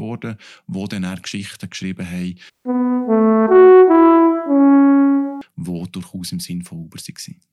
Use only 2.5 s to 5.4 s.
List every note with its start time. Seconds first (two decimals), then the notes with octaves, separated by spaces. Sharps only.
2.66 B3
3.07 A3
3.49 F#4
3.89 E4
4.49 C#4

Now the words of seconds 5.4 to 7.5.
die durchaus im Sinn von Uber waren.